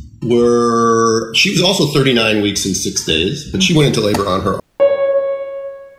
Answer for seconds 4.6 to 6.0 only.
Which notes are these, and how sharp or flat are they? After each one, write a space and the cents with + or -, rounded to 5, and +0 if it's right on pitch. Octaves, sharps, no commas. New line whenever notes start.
C#5 -15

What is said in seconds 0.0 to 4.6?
were. She was also 39 weeks and six days, but she went into labor on her